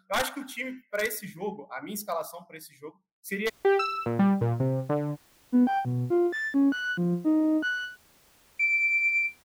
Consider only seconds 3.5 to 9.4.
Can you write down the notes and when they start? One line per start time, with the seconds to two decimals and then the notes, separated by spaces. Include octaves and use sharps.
3.65 G4
3.79 E6
4.06 A#2
4.19 G3
4.41 A#2
4.60 C3
4.89 D3
5.52 B3
5.67 G5
5.85 B2
6.10 F4
6.32 A6
6.54 C#4
6.72 F#6
6.97 F3
7.25 D#4
7.62 F#6
8.59 D7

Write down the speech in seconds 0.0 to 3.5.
Eu acho que o time para esse jogo, a minha escalação para esse jogo, seria